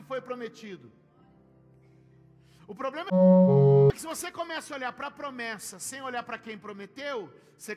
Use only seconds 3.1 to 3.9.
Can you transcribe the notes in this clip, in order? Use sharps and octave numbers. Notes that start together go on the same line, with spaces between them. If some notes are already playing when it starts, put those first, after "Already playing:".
Already playing: F#3
C#3